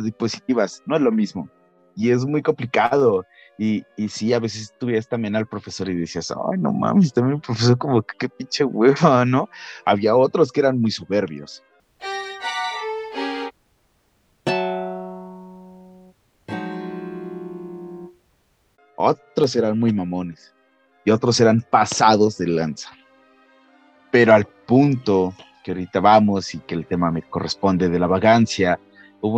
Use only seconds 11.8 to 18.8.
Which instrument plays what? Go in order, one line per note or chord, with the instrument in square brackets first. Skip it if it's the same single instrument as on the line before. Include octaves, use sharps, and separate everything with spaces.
[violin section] G4 G5 A#6
F#5 A#5 D6 B6
A4
C#4 G4 G#4 A#4
[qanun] F#3 E5 A5
[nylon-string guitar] F3 F#3 G#3 D#4 F#4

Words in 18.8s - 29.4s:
otros eran muy mamones y otros eran pasados de lanza. Pero al punto que ahorita vamos y que el tema me corresponde de la vagancia, hubo